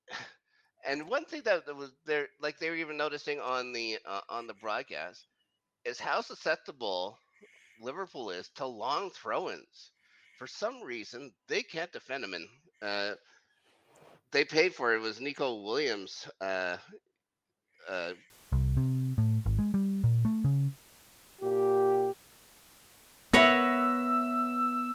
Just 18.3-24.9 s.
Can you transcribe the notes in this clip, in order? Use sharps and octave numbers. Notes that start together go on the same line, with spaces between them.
C2
C3
A2
G#1
G#3
G3
A#2
A3
C#3
A#2 G4
B3 B4 C#5 E5 F#5 E6 A#6